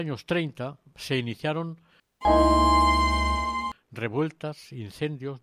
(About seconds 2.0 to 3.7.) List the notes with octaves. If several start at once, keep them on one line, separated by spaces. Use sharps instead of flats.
C#2 A#3 D#4 E4 G#5 C6